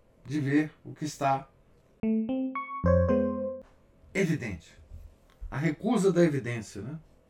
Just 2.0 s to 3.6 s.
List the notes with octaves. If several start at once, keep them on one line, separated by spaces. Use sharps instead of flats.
A3
C4
C#6
F2 C5 C#5
G#3 B3 C5